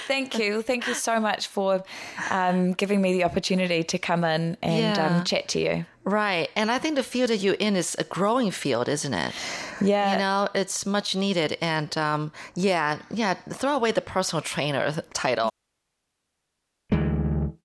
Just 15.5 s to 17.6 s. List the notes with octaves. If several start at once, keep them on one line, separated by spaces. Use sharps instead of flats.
D2 E3 G#3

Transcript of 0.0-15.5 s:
Thank you. Thank you so much for um, giving me the opportunity to come in and Yeah. um, chat to you. Right. And I think the field that you're in is a growing field, isn't it? Yeah. You know, it's much needed. And um, yeah, yeah, throw away the personal trainer title.